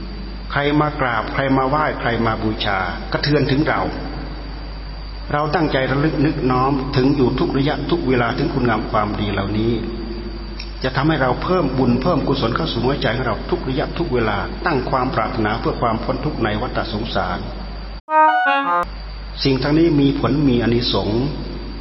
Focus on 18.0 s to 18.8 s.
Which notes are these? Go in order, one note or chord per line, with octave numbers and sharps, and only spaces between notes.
D#4
F#5
C#4
F3